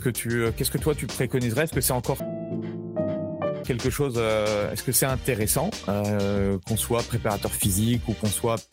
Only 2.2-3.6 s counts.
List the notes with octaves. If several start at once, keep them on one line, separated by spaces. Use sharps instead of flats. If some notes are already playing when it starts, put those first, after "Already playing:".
Already playing: A#1 A2 E3 E5
A1 A2 F3
G#1 G2 E3 D#5
D3 F#3 D5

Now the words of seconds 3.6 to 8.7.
quelque chose euh, Est-ce que c'est intéressant euh, qu'on soit préparateur physique ou qu'on soit